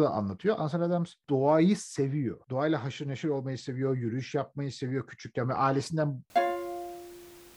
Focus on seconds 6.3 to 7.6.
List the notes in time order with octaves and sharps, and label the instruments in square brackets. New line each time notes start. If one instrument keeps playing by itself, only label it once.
[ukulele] F4 C#5 F5